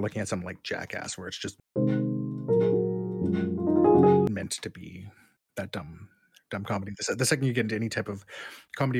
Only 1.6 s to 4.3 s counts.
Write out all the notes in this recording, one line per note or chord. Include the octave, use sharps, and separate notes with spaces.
C3 D#3 G#3 C5
A#2 F#3 A#4
G#4
F#4
F#2 F3 G#3
F4
D#4
F4
G#4
F#2 C#3 F#3 F#4
G#4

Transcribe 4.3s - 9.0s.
meant to be that dumb dumb comedy. The, the second you get into any type of comedy